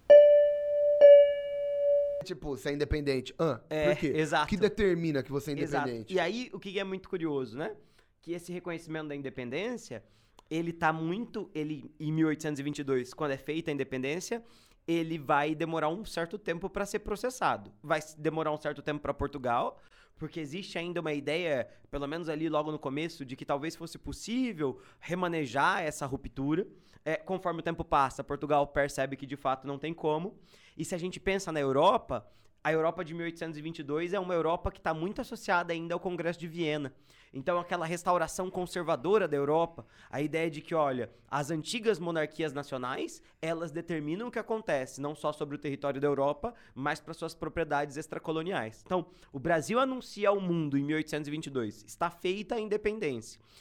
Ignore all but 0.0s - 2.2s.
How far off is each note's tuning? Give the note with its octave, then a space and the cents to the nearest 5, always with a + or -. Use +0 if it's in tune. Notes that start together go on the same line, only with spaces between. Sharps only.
D5 -5
D5 -40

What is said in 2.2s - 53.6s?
Tipo, ser independente. Ah, É, por quê? exato. O que determina que você é Exato. independente? E aí, o que é muito curioso, né? Que esse reconhecimento da independência, ele tá muito. Ele, em 1822, quando é feita a independência, ele vai demorar um certo tempo para ser processado. Vai demorar um certo tempo para Portugal, porque existe ainda uma ideia, pelo menos ali logo no começo, de que talvez fosse possível remanejar essa ruptura. É, conforme o tempo passa, Portugal percebe que de fato não tem como. E se a gente pensa na Europa, a Europa de 1822 é uma Europa que está muito associada ainda ao Congresso de Viena. Então, aquela restauração conservadora da Europa, a ideia de que, olha, as antigas monarquias nacionais, elas determinam o que acontece, não só sobre o território da Europa, mas para suas propriedades extracoloniais. Então, o Brasil anuncia ao mundo em 1822, está feita a independência.